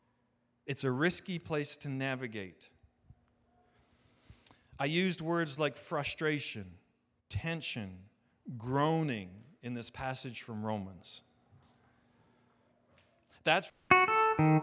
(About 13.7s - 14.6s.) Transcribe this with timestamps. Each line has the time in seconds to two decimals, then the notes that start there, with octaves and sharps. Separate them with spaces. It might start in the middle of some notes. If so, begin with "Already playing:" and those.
13.91 F#4
14.08 A4
14.39 D#3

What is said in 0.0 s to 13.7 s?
it's a risky place to navigate. I used words like frustration, tension, groaning in this passage from Romans. That's